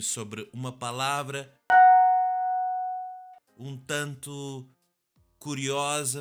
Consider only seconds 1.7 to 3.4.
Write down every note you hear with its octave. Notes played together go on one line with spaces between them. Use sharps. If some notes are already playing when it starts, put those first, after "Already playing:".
Already playing: F#5 A#5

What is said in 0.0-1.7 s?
sobre uma palavra